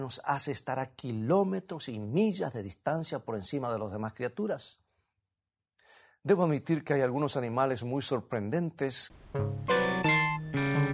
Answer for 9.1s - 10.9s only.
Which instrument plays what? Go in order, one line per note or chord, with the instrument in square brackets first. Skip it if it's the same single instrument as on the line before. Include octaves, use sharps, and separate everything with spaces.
[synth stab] G#2 C#3
[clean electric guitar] C2 F#3 D5 [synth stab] B4 C5
[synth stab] D#3 A6 [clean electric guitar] A5 C6
[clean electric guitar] C#3 G3
[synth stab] D3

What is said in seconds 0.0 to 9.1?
nos hace estar a kilómetros y millas de distancia por encima de las demás criaturas. Debo admitir que hay algunos animales muy sorprendentes